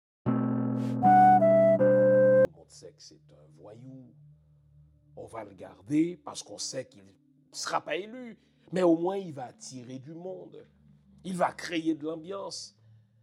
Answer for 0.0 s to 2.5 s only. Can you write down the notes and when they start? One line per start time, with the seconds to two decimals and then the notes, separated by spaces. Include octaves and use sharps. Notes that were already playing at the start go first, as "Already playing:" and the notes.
0.26 B2 A3 C4
1.02 B2 G3 D4 F#5
1.41 E5
1.79 B2 G3 D4 C5